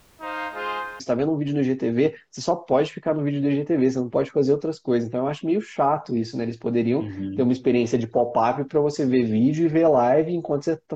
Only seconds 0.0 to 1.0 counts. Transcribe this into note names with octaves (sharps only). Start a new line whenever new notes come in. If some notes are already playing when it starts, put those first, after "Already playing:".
D#4 C5 F5
G#3 F4 G#4 C5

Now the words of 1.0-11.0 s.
Você está vendo um vídeo no GTV, você só pode ficar no vídeo do GTV, você não pode fazer outras coisas. Então eu acho meio chato isso, né? Eles poderiam uhum. ter uma experiência de pop-up para você ver vídeo e ver live enquanto você está